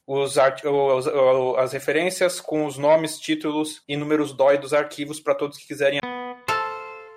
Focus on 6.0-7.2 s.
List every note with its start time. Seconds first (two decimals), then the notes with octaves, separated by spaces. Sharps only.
6.03 B3
6.48 A4 C5 F5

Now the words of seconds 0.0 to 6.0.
Os, as referências com os nomes, títulos e números DOI dos arquivos para todos que quiserem